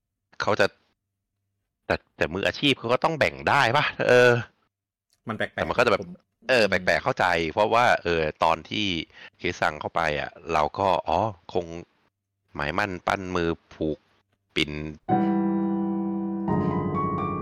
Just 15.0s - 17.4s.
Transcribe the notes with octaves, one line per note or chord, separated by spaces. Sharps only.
G#2 E3 G3 F#5
G#1 F#2 D3 F3 G#3 A#5
B5
C#6
D6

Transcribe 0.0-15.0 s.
เขาจะแต่แต่มืออาชีพเขาก็ต้องแบ่งได้ปะเออมันแปลกๆแต่มันก็จะแบบผมเออแปลกๆเข้าใจ เพราะว่า เออ ตอนที่เคสสั่งเข้าไปอะ เราก็อ๋อคงหมายมั่นปั้นมือผูกปิ่น